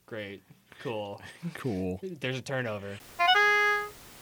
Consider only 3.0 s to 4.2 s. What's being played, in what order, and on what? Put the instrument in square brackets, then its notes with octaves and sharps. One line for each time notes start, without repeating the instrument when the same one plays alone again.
[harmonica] F4
F#5
G#4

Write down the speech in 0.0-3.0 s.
Great, cool. Cool. There's a turnover.